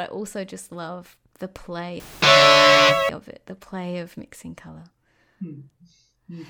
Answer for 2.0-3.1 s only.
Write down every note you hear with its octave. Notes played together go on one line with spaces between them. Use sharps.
D3 C#5 E5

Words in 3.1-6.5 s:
of it, the play of mixing color. Me